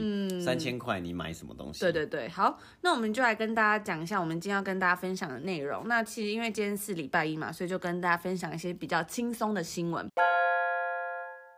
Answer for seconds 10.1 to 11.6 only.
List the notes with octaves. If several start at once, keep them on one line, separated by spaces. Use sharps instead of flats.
C5 F5 A5 F6 G#6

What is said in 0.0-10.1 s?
嗯，三千块你买什么东西？对对对，好，那我们就来跟大家讲一下，我们今天要跟大家分享的内容。那其实因为今天是礼拜一嘛，所以就跟大家分享一些比较轻松的新闻。